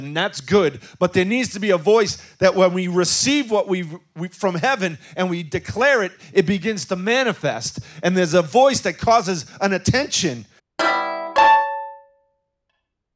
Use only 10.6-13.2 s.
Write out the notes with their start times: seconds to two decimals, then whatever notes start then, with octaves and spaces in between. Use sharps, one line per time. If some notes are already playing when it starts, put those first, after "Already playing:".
10.79 G3 B3 E4
11.36 C#5 A5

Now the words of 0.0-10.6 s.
and that's good, but there needs to be a voice that when we receive what we, from heaven and we declare it, it begins to manifest. And there's a voice that causes an attention.